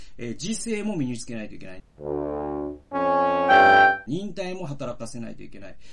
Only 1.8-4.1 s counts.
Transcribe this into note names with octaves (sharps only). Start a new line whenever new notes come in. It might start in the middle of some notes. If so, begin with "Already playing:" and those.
D2
F2 C#4
G2 A3 G5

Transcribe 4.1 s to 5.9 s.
忍耐も働かせないといけない。